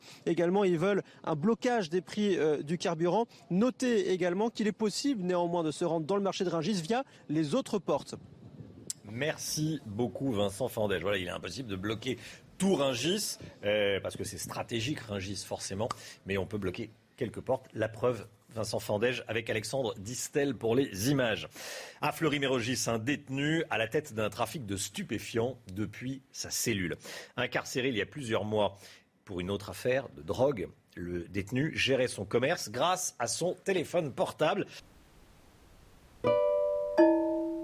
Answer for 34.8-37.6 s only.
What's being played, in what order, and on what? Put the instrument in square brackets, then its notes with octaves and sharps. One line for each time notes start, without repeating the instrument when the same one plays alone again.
[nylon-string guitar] B4 D5
[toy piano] E4 D#5 A5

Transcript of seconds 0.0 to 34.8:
Également, ils veulent un blocage des prix euh, du carburant. Notez également qu'il est possible néanmoins de se rendre dans le marché de Rungis via les autres portes. Merci beaucoup Vincent Fandège. Voilà, il est impossible de bloquer tout Rungis, euh, parce que c'est stratégique Rungis forcément, mais on peut bloquer quelques portes. La preuve, Vincent Fandège avec Alexandre Distel pour les images. À Fleury-Mérogis, un détenu à la tête d'un trafic de stupéfiants depuis sa cellule. Incarcéré il y a plusieurs mois, pour une autre affaire de drogue. Le détenu gérait son commerce grâce à son téléphone portable